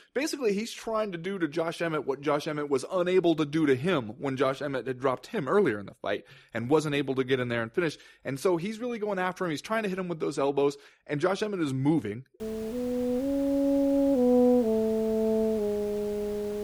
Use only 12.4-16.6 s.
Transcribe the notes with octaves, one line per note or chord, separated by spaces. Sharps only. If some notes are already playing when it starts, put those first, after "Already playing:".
Already playing: A3
B3
C#4
B3
A3
G#3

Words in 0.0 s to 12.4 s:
Basically, he's trying to do to Josh Emmett what Josh Emmett was unable to do to him when Josh Emmett had dropped him earlier in the fight and wasn't able to get in there and finish. And so he's really going after him. He's trying to hit him with those elbows, and Josh Emmett is moving.